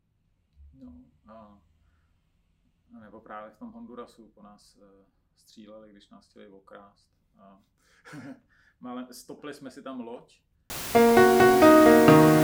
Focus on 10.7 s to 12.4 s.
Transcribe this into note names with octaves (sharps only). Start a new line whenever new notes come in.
A#3
F#4
F#4
D#4
A#3
D#3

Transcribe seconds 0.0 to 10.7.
No a, nebo právě v tom Hondurasu po nás uh, stříleli, když nás chtěli okrást. A, ale stopli jsme si tam loď.